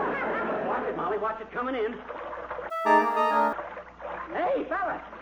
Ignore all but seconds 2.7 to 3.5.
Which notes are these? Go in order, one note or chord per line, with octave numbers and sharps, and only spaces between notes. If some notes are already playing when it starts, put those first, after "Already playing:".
E5
A3 D#4 G#4 A5 A#5 D6
A#3
A4 D#5 A#5 D#6
A3 D4 A#4 G#5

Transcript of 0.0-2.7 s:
Watch it, Molly. Watch it coming in.